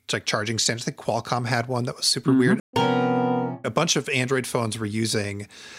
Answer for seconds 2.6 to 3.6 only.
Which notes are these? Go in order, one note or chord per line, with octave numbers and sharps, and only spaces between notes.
C3 F3 B3 C#4 A#4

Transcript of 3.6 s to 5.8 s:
A bunch of Android phones were using